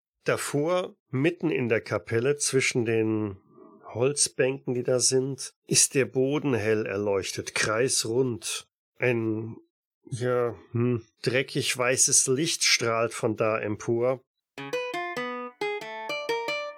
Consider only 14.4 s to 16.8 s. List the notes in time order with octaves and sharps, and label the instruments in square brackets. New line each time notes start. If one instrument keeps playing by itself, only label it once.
[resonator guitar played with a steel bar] C#3
B4
F4
B3
G#4
A3
D5
A#4
D5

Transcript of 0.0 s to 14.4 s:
Davor, mitten in der Kapelle, zwischen den Holzbänken, die da sind, ist der Boden hell erleuchtet, kreisrund. Ein, ja, hm, dreckig weißes Licht strahlt von da empor.